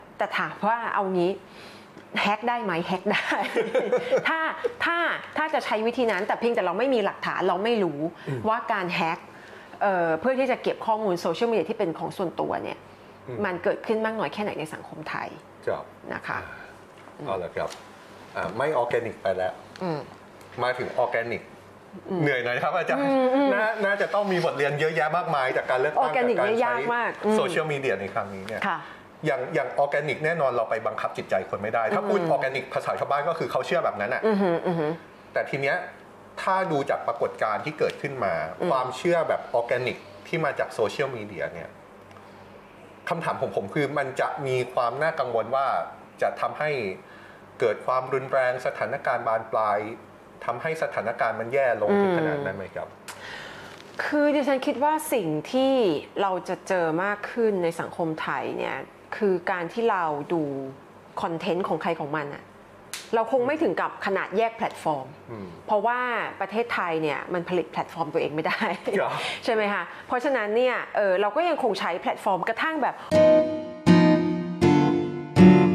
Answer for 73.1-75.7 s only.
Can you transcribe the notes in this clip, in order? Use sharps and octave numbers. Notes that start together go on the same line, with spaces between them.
F3 B3 D#4
F3 B3 D#4
D3 F#3 B3 F4
D3 F#3 B3 F4